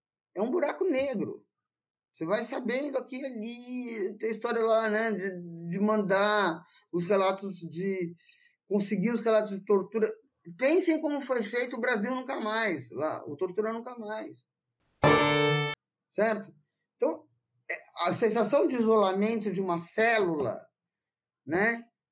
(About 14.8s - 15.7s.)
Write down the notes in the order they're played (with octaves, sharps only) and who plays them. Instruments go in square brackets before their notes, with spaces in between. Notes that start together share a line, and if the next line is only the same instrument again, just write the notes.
[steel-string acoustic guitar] D3 A#4 [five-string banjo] D4 D5 [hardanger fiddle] A4